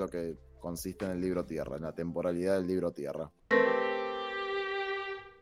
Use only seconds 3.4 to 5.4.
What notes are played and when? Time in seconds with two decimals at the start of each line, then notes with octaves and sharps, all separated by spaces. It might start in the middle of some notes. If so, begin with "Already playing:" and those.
3.51 A3 C4 A#4 B4 A#6
3.65 G4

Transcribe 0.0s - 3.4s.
lo que consiste en el libro Tierra, en la temporalidad del libro Tierra,